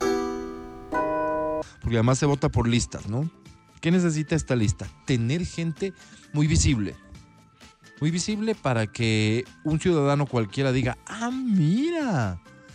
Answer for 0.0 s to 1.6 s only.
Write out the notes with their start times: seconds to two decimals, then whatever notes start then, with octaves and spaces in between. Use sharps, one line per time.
0.01 B3 E4 G4
0.92 D#3 B4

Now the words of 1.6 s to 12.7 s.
Porque además se vota por listas, ¿no? ¿Qué necesita esta lista? Tener gente muy visible, muy visible para que un ciudadano cualquiera diga, ah, mira,